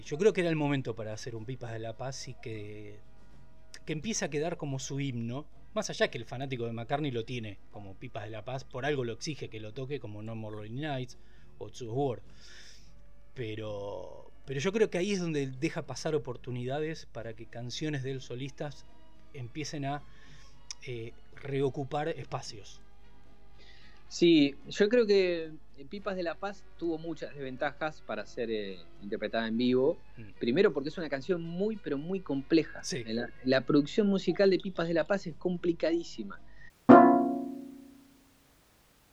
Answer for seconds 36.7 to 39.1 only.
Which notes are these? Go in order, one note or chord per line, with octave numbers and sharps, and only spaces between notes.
B3 C#4 E4 F4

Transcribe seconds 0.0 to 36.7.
yo creo que era el momento para hacer un Pipas de la Paz y que, que empieza a quedar como su himno. Más allá que el fanático de McCartney lo tiene como Pipas de la Paz, por algo lo exige que lo toque como No More Lonely Nights o To War. Pero, pero yo creo que ahí es donde deja pasar oportunidades para que canciones de él solistas empiecen a eh, reocupar espacios. Sí, yo creo que Pipas de la Paz tuvo muchas desventajas para ser eh, interpretada en vivo. Mm. Primero porque es una canción muy, pero muy compleja. La, producción musical de Pipas de la Paz es complicadísima.